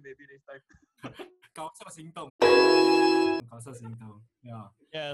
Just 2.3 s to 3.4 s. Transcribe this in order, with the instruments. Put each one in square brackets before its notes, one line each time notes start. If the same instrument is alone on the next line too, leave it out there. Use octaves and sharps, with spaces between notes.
[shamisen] C#3 A#4 B4 [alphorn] E4 [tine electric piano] F#4 G#6 [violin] G#5 E7